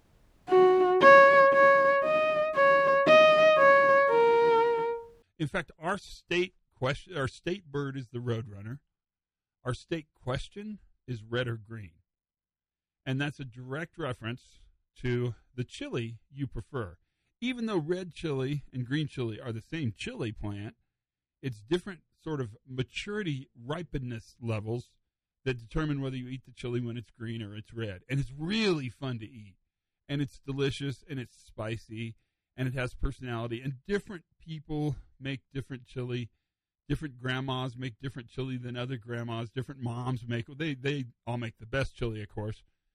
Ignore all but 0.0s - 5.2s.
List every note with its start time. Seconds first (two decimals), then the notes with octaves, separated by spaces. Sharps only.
0.50 F#4
1.02 C#5
1.53 C#5
2.04 D#5
2.55 C#5
3.07 D#5
3.58 C#5
4.10 A#4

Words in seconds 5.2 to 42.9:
In fact, our state question, our state bird is the roadrunner. Our state question is red or green, and that's a direct reference to the chili you prefer. Even though red chili and green chili are the same chili plant, it's different sort of maturity ripeness levels that determine whether you eat the chili when it's green or it's red. And it's really fun to eat. And it's delicious and it's spicy and it has personality. And different people make different chili. Different grandmas make different chili than other grandmas. Different moms make they they all make the best chili, of course.